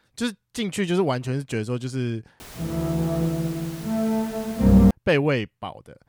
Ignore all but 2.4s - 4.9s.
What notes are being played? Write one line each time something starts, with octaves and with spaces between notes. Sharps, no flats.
D2 E3
A3
B1 G2 F#3 G3 A#3 C4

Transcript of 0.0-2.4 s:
就是进去就是完全是觉得说就是